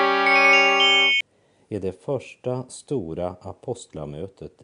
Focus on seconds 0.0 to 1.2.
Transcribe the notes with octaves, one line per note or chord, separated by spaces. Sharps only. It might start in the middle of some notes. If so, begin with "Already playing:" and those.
Already playing: G3 C#4 G4 C#5
C#7
D#7
C#7
F7
G7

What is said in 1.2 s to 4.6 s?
är det första stora apostlamötet